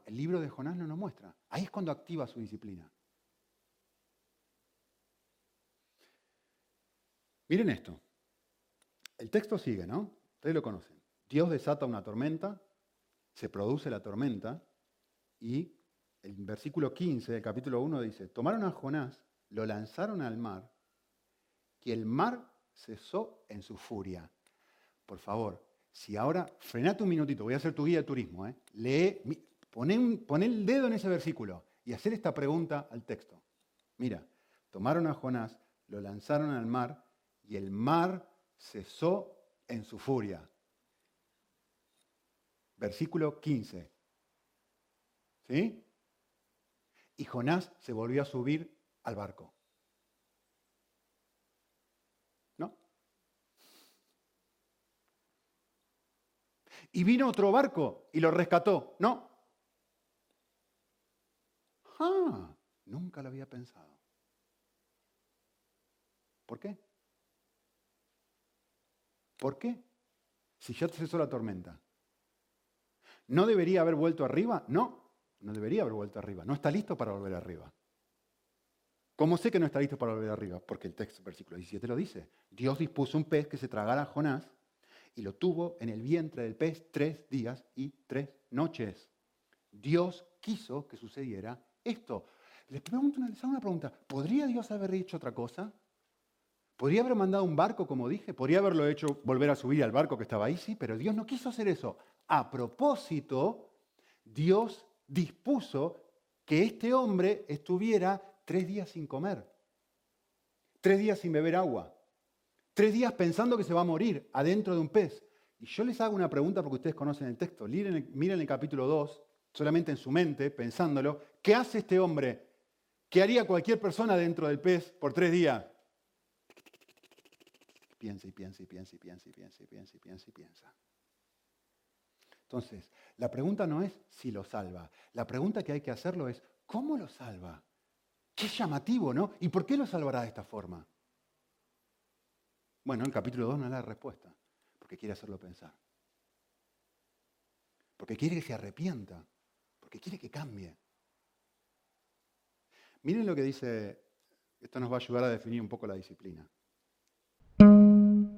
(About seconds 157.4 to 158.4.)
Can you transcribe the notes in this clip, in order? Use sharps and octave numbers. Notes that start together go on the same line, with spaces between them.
G#3